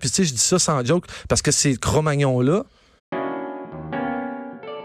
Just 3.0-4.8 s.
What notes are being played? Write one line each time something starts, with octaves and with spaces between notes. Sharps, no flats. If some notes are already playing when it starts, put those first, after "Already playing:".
A#3 C#4 D4 E4 F#4 D#5
D#2
A#3 B3 C#4 G4
A4 D5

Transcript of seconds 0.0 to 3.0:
Puis, tu sais, je dis ça sans joke parce que ces Cro-Magnon-là,